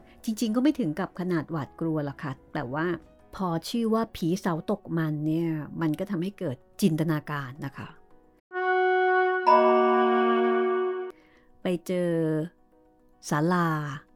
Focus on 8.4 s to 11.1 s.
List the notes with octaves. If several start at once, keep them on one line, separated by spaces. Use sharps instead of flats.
F#4
A#3 F#4 D#5 A#5 B5